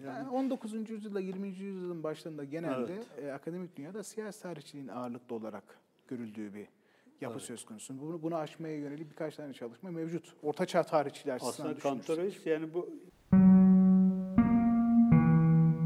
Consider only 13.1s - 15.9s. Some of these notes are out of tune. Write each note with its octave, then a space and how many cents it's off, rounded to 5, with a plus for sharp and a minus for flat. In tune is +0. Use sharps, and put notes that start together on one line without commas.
F#3 +30
A#3 +0
E3 -30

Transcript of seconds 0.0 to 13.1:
Yani Yani 19. yüzyılda 20. yüzyılın başlarında genelde e, akademik dünyada siyasi tarihçiliğin ağırlıklı olarak görüldüğü bir yapı söz konusu. Bunu, bunu aşmaya yönelik birkaç tane çalışma mevcut. Ortaçağ tarihçiliği açısından aslında. Kantorowicz yani bu